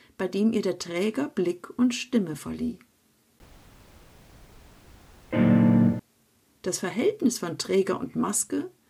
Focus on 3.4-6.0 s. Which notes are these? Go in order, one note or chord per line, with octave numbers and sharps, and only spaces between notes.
F#2 A#2 D3 D4 D#4 C5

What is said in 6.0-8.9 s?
Das Verhältnis von Träger und Maske